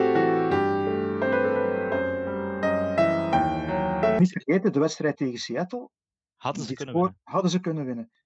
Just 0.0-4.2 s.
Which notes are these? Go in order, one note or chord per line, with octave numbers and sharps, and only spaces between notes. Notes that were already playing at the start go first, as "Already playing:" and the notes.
Already playing: A2 A3 C4 F#4 G4 A4
E3 F#4
G2 G4
A3
C4 C5
B4
A4
F#3 B4
F#2 C5
G3
F#2 D#5
E3 E5
D#2 G5
F#3
A3 E5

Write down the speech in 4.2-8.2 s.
niet vergeten, de wedstrijd tegen Seattle hadden ze, kunnen spoor, winnen. hadden ze kunnen winnen.